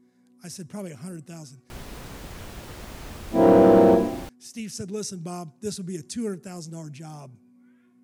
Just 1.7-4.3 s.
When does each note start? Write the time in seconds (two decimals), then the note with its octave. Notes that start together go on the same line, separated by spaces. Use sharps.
3.33 G2 A#2 F#3 A#3 C4 E4